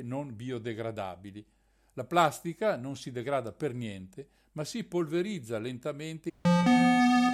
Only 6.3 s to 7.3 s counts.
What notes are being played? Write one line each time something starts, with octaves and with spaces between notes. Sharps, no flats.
F3
B3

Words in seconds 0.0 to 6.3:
non biodegradabili. La plastica non si degrada per niente, ma si polverizza lentamente